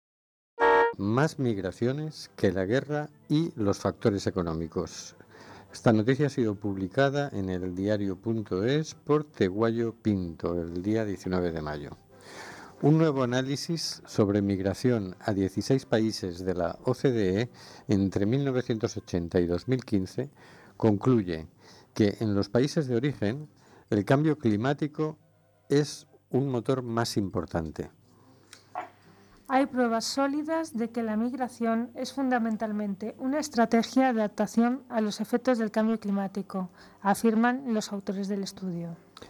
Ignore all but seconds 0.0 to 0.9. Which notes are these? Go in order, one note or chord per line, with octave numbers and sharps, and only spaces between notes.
D4 E4 F#4 A#4